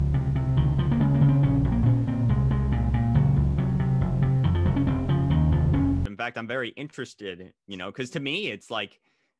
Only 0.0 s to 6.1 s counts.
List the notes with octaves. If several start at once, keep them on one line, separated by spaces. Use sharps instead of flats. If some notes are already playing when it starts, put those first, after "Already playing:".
Already playing: C#2 F3
C3
C3
C#2 D#3
C#2 F3
A#3
C#3 G#3
A#3
C#3
C4
A#1 C#4
A#1
A#3
A#2 C#4
A#2 C4
C2 G#3
C2 G#3
A#2
A#2
C#2 F#3
C#2
C3 F#3
C3
F1
C3
F2 D#3
F3
F1 F#3
C#4
F1 C4
C#3 F3
D#2 D#3
F1 F3
F1 C#4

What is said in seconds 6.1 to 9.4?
In fact, I'm very interested, you know, cuz to me it's like